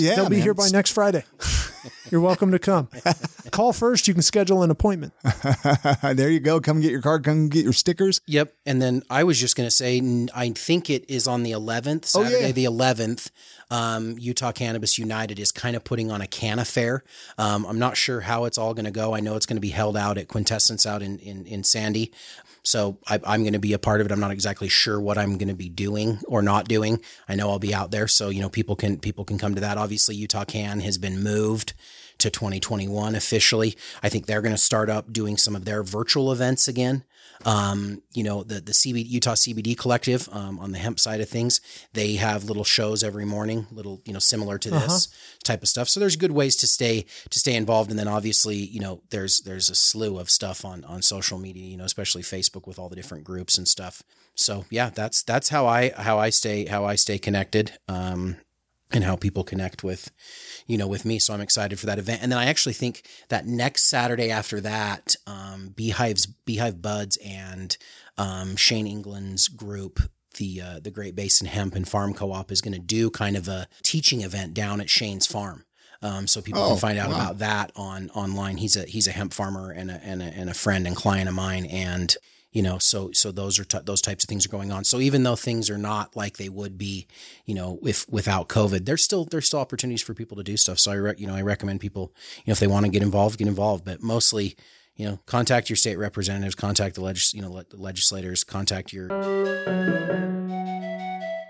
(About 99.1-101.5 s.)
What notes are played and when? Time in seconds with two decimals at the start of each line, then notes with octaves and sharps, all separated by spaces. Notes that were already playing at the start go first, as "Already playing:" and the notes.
Already playing: G3
99.22 G4
99.44 C#5
99.67 F#3
99.88 E3
100.10 F#3
100.49 F#5
100.65 F#5
100.81 E5
100.98 F#5
101.20 E5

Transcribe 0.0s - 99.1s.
Yeah, They'll be man. here by next Friday. You're welcome to come. Call first. You can schedule an appointment. there you go. Come get your card. Come get your stickers. Yep. And then I was just going to say, I think it is on the 11th, Oh, Saturday yeah. the 11th. Um, Utah Cannabis United is kind of putting on a can affair. Um, I'm not sure how it's all going to go. I know it's going to be held out at Quintessence out in, in, in Sandy. So I, I'm going to be a part of it. I'm not exactly sure what I'm going to be doing or not doing. I know I'll be out there, so you know people can people can come to that. Obviously, Utah Can has been moved to 2021 officially. I think they're going to start up doing some of their virtual events again. Um, you know, the, the CBD, Utah CBD collective, um, on the hemp side of things, they have little shows every morning, little, you know, similar to this uh-huh. type of stuff. So there's good ways to stay, to stay involved. And then obviously, you know, there's, there's a slew of stuff on, on social media, you know, especially Facebook with all the different groups and stuff. So yeah, that's, that's how I, how I stay, how I stay connected. Um, and how people connect with, you know, with me. So I'm excited for that event. And then I actually think that next Saturday after that, um, Beehive's Beehive Buds and um, Shane England's group, the uh, the Great Basin Hemp and Farm Co-op, is going to do kind of a teaching event down at Shane's farm. Um, so people oh, can find out wow. about that on online. He's a he's a hemp farmer and a, and a and a friend and client of mine, and you know so so those are t- those types of things are going on. So even though things are not like they would be you know if without covid there's still there's still opportunities for people to do stuff. So i re- you know i recommend people you know if they want to get involved get involved. But mostly you know, contact your state representatives, contact the legis- you know, le- legislators, contact your,